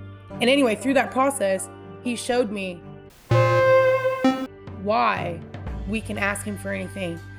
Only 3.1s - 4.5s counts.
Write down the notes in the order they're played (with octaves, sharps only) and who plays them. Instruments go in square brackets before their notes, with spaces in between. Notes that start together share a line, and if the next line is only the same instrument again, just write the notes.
[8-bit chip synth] A#2 [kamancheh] C5
[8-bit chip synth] C4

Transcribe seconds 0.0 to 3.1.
And anyway, through that process, He showed me